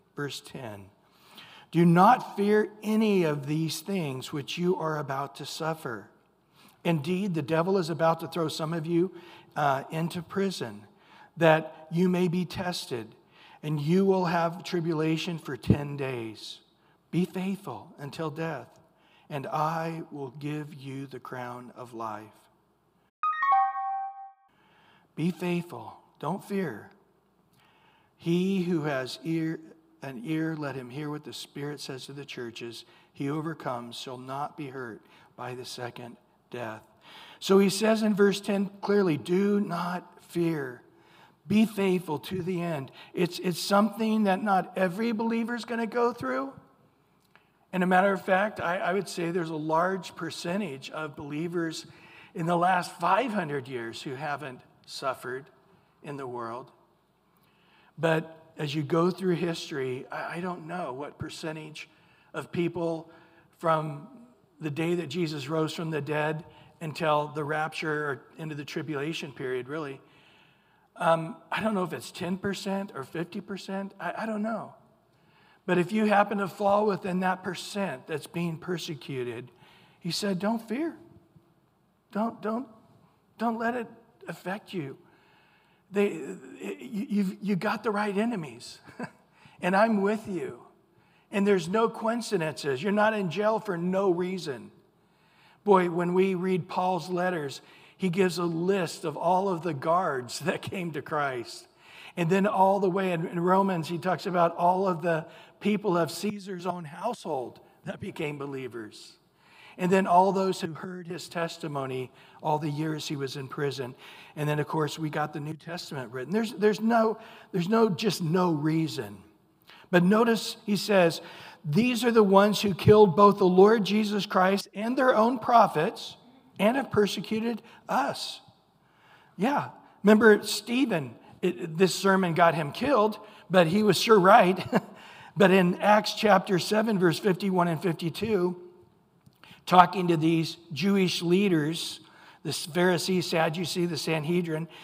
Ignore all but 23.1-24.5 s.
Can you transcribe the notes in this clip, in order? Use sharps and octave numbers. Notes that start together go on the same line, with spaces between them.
D#6
A#6
C#6
G5